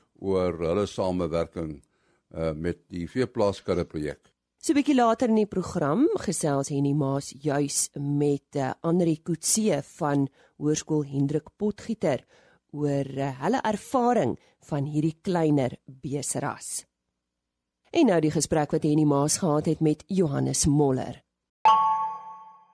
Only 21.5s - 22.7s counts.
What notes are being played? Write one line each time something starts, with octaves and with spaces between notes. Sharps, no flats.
A5 C#6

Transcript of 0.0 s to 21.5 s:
oor hulle samewerking uh, met die veeplaaskarre projek. So 'n bietjie later in die program gesels Henny Maas juis met uh, Andri Kutse van Hoërskool Hendrik Potgieter oor uh, hulle ervaring van hierdie kleiner beseras. En nou die gesprek wat Henny Maas gehad het met Johannes Moller.